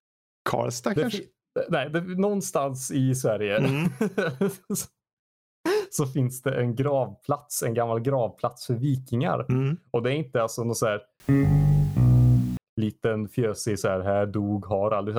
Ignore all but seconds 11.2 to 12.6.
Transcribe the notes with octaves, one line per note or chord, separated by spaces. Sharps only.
C#3
G1
B1